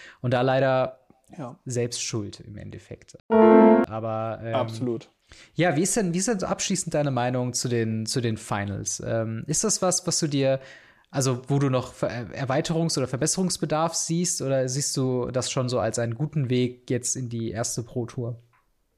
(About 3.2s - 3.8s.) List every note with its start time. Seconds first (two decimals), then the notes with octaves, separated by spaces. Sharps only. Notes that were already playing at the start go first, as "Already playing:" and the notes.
3.31 A3 A#4
3.42 F4
3.51 C4
3.61 A#3